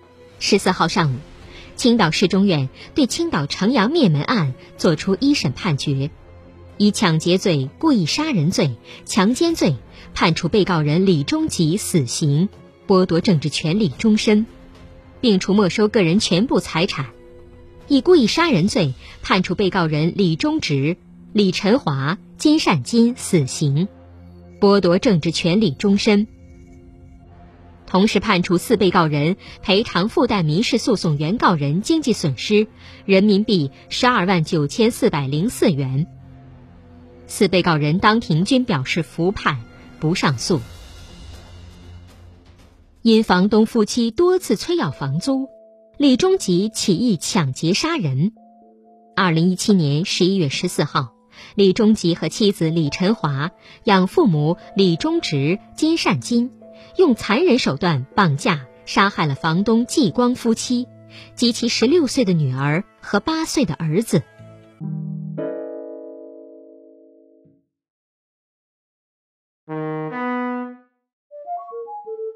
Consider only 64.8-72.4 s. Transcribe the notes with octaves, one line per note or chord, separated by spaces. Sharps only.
D#3 G3
C#4 E4 A4 B4 D5 D#5
D#3
B3
D5
F5
C#6
A#4
G#5
A4
A4